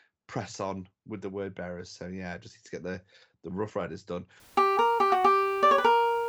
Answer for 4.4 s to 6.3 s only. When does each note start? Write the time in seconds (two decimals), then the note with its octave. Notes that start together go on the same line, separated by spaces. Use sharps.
4.57 G4
4.79 A#4
5.00 G4
5.12 F#4
5.24 G4
5.63 D5
5.71 C#5
5.78 B4
5.84 A#4